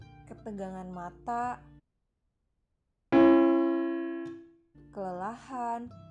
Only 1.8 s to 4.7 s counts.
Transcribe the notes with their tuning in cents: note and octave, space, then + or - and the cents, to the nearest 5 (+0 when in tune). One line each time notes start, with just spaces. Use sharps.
C#4 -35 E4 +30